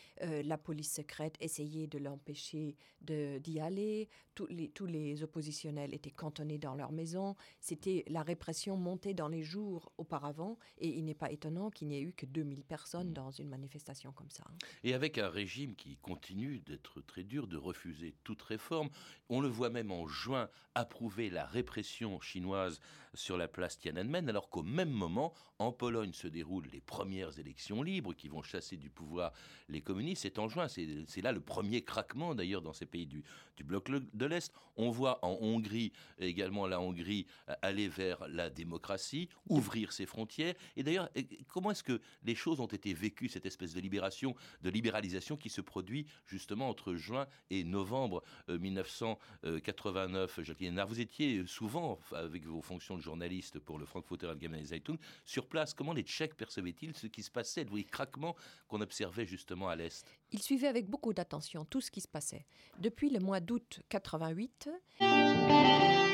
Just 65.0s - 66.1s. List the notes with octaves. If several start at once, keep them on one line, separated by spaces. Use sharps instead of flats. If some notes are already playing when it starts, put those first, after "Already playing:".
Already playing: A#2 G4
D4
D3
D4
C4
G4
F3 G4